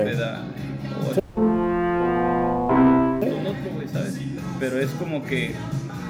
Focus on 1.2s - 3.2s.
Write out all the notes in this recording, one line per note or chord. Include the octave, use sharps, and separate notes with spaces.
F3 A3
B2
C3 E4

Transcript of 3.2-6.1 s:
esto otro, güey, ¿sabes? Pero es como que